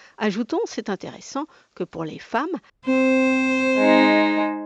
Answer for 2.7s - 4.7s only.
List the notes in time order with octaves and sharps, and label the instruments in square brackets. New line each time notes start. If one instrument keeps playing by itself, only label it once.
[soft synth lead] C4 [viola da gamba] C5
[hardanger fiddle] G#3 D#4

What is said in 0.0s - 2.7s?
Ajoutons, c'est intéressant, que pour les femmes,